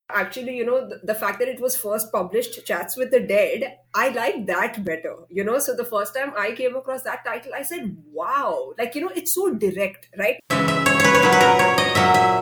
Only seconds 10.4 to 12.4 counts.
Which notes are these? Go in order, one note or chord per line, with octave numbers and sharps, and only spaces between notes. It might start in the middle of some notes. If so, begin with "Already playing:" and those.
C#3 E3 G#3 E5
E5
C#5
B4 C#5
C#5
A#2 F#3 B4
B4
A#4
C#5
D#5
A#2 F#3 E5
E5